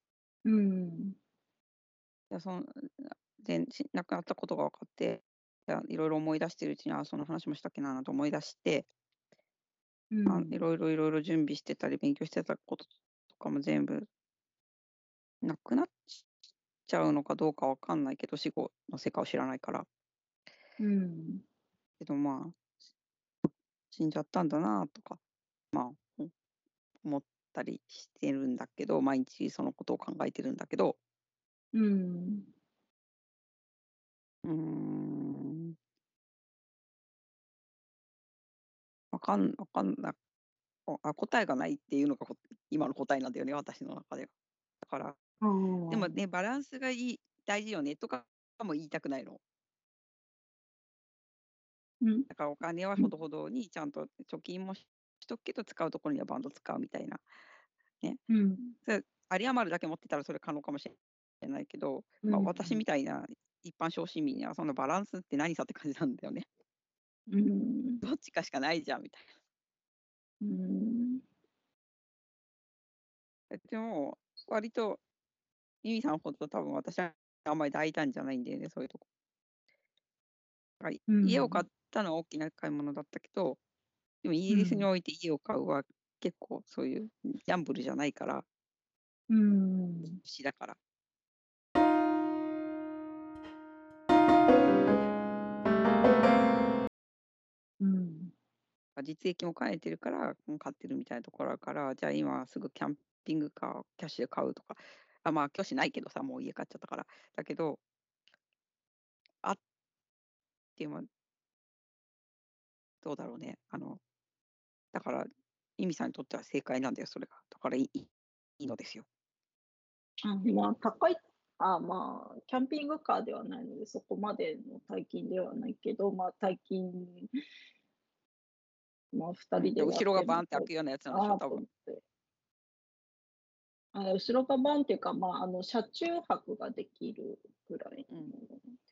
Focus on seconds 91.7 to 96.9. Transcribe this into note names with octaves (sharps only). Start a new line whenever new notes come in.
D#4 F4
D#4 F4
D#4 F4
B3 C#4
G3
G#3
G3 A3
G#3 A#3
A3 B3
A#3 C4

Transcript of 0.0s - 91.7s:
うん。でそのでし亡くなったことが分かって、いやいろいろ思い出してるうちに、あその話もしたっけななんて思い出して、うん。あいろいろいろいろ準備してたり勉強してたこととかも全部なくなっちゃうのかどうかわかんないけど死後の世界を知らないから。うん。けどまあ死んじゃったんだなとかまあほ思ったりしてるんだけど毎日そのことを考えてるんだけど。うん。うーん。わかんわかんなあ答えがないっていうのがこ今の答えなんだよね私の中では。だからうん。でもね、バランスがいい、大事よねとかも言いたくないの。うん。だからお金はほどほどにちゃんと貯金もししとくけど、使うところにはバンド使うみたいな。うん有り余るだけ持ってたらそれ可能かもしれないけど、まあ、うん私みたいな一般小市民にはそのバランスって何さって感じなんだよね。うんどっちかしかないじゃんみたいうんな。でも、割と、ミミさんほど多分私はあんまり大胆じゃないんだよね、そういうとこ。家を買ったのは大きな買い物だったけど、でもイギリスにおいて家を買うは結構そういうギャンブルじゃないから、うん死だから、